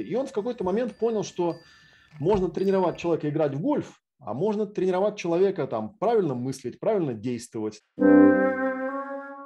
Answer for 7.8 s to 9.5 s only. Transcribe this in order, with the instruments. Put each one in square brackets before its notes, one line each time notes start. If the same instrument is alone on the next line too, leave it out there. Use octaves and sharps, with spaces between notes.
[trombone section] G2 [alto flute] C4
[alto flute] C#4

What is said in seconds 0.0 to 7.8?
И он в какой-то момент понял, что можно тренировать человека играть в гольф, а можно тренировать человека там правильно мыслить, правильно действовать,